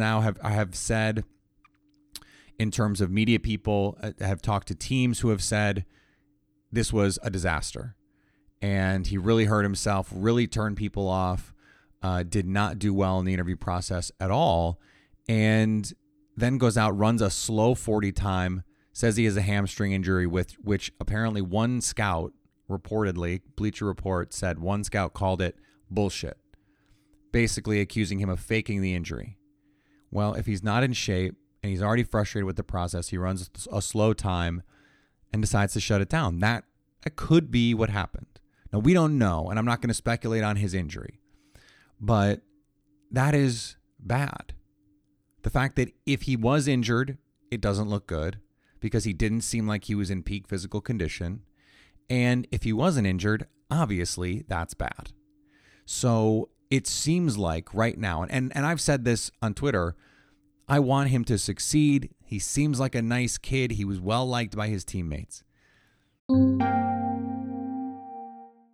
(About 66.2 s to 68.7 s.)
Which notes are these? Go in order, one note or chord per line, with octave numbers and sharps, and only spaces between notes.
G2 C4
A#3 G5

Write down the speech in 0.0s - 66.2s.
now have have said, in terms of media people, uh, have talked to teams who have said this was a disaster, and he really hurt himself. Really turned people off. Uh, did not do well in the interview process at all, and then goes out runs a slow 40 time says he has a hamstring injury with which apparently one scout reportedly Bleacher Report said one scout called it bullshit, basically accusing him of faking the injury. Well, if he's not in shape and he's already frustrated with the process, he runs a slow time and decides to shut it down. That, that could be what happened. Now, we don't know, and I'm not going to speculate on his injury, but that is bad. The fact that if he was injured, it doesn't look good because he didn't seem like he was in peak physical condition. And if he wasn't injured, obviously that's bad. So it seems like right now, and, and I've said this on Twitter, I want him to succeed. He seems like a nice kid. He was well liked by his teammates.